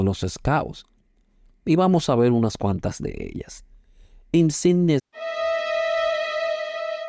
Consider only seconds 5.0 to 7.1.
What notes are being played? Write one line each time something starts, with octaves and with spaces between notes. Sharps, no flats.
D#5 E5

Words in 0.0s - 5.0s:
de los scouts. Y vamos a ver unas cuantas de ellas. Insignia